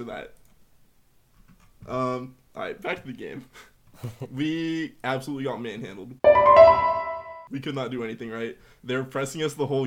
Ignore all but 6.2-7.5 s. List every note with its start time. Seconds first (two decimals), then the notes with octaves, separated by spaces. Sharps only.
6.24 D5
6.35 B5
6.46 C6
6.56 E5
6.67 B5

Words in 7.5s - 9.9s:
We could not do anything right. They were pressing us the whole